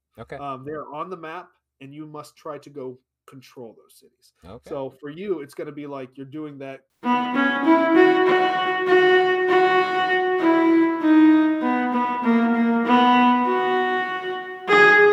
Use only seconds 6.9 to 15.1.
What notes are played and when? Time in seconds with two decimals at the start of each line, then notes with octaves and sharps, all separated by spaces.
7.04 B3
7.35 C#4
7.64 E4
7.95 F#4
8.26 F#4
8.87 F#4
9.49 F#4
10.40 E4
11.01 D#4
11.62 B3
11.93 B3
12.24 A#3
12.55 A#3
12.85 B3
13.46 F#4
14.68 G#4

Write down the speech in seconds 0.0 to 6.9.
Okay. Um, they're on the map, and you must try to go control those cities. okay. So for you, it's going to be like you're doing that.